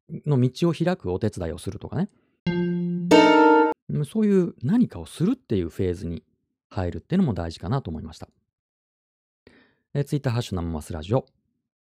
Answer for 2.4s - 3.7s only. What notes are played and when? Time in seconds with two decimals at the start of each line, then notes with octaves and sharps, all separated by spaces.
2.47 F3
3.11 D4 D#4 A4 A#4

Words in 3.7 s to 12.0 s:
そういう何かをするっていうフェーズに入るっていうのも大事かなと思いました。ツイッターハッシュ生マスラジオ。